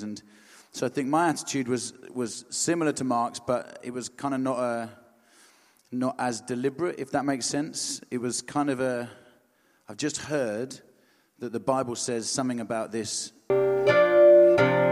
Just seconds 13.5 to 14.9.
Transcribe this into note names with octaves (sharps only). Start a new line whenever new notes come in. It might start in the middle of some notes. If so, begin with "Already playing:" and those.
Already playing: C3 A#3 D4 G4
F3 D4 F4 D5
C3 F3 D4